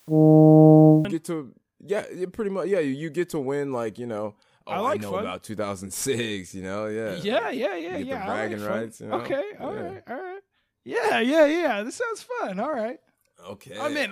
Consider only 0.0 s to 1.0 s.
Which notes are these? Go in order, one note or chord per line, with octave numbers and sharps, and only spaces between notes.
D#3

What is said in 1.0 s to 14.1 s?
you get to yeah, pretty much yeah. You, you get to win like you know. Oh, I I, like know fun. about 2006. You know, yeah, yeah, yeah, yeah, You get the yeah. I bragging like rights, you know? Okay, all Yeah. right, all right. Yeah, yeah, yeah. This sounds fun. All right, Okay, I'm in.